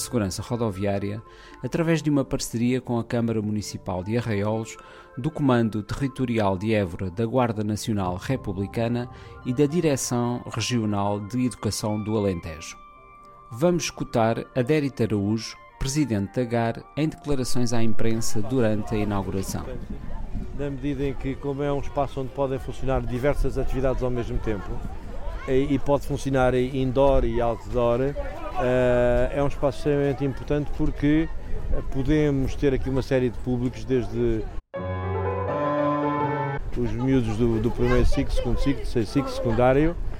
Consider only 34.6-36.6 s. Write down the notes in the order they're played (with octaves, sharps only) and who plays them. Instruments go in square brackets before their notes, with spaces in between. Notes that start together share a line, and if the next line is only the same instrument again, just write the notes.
[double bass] F#2 [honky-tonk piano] C#5
[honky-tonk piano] G4
A4
B4
C#5
[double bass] D3 [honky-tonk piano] D5
[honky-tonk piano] C#5
D5
C#5
A4
[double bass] C#3 [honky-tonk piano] A4